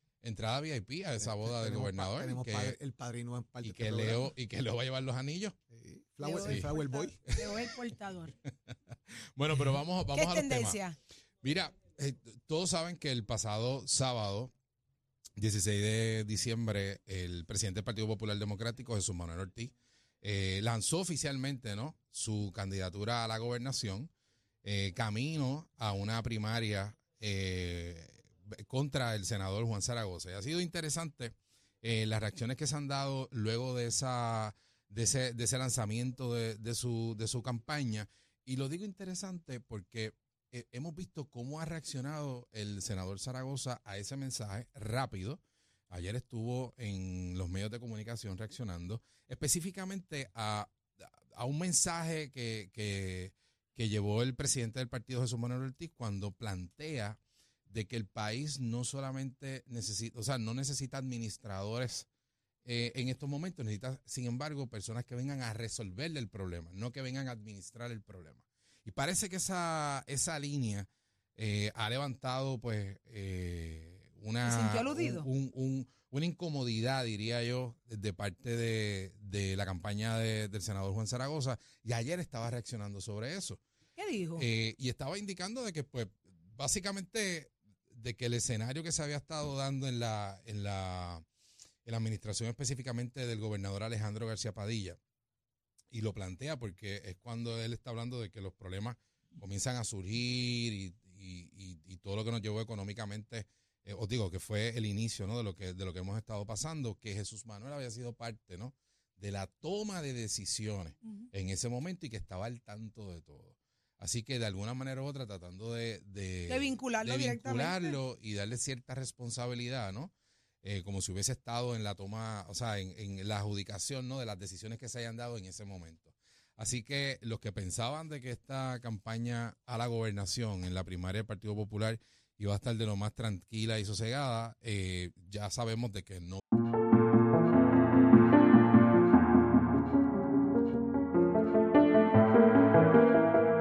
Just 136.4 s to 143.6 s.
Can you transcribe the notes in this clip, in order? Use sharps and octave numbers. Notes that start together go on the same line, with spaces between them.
A#2
A4
A#2
A#2
E3
F2
F2
F2
A#2
D4
A#2
A#2
F3
E2
E2
E2
C#3
C#4
G3
C#3
A#3
A#3
C#4
F3
A3
A3
D4
A3
A2
A#3
C#4
E3
A#3
E4
E4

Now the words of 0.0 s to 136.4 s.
entrada VIP a esa boda del gobernador. Tenemos que- padre- el padrino en parte y que este Leo y que Leo va a llevar los anillos. Sí. Flower, Leo el Boy. Leo es el portador. Bueno, pero vamos, vamos ¿Qué es a los temas. tendencia? Mira, eh, todos saben que el pasado sábado, 16 de diciembre, el presidente del Partido Popular Democrático, Jesús Manuel Ortiz, eh, lanzó oficialmente ¿no? su candidatura a la gobernación, eh, camino a una primaria eh, contra el senador Juan Zaragoza. Y ha sido interesante eh, las reacciones que se han dado luego de, esa, de, ese, de ese lanzamiento de, su, de su campaña. Y lo digo interesante porque eh, hemos visto cómo ha reaccionado el senador Zaragoza a ese mensaje rápido. Ayer estuvo en los medios de comunicación reaccionando específicamente a, a un mensaje que, que, que llevó el presidente del partido Jesús Manuel Ortiz cuando plantea de que el país no solamente necesita, o sea, no necesita administradores eh, en estos momentos, necesita, sin embargo, personas que vengan a resolverle el problema, no que vengan a administrar el problema. Y parece que esa, esa línea eh, ha levantado, pues, eh, una, un- un- una incomodidad, diría yo, de parte de, de la campaña de- del senador Juan Zaragoza. Y ayer estaba reaccionando sobre eso. ¿Qué dijo? Eh, y estaba indicando de que, pues, básicamente, de que el escenario que se había estado dando en la, en la, en la administración específicamente del gobernador Alejandro García Padilla, y lo plantea porque es cuando él está hablando de que los problemas comienzan a surgir y, y- y- y todo lo que nos llevó económicamente, eh, os digo que fue el inicio ¿no? de, lo que, de lo que hemos estado pasando, que Jesús Manuel había sido parte ¿no? de la toma de decisiones en ese momento y que estaba al tanto de todo. Así que de alguna manera u otra tratando de, de, De vincularlo de vincularlo y darle cierta responsabilidad, ¿no? Eh, como si hubiese estado en la toma, o sea, en, en la adjudicación, ¿no? De las decisiones que se hayan dado en ese momento. Así que los que pensaban de que esta campaña a la gobernación en la primaria del Partido Popular iba a estar de lo más tranquila y sosegada, eh, ya sabemos de que no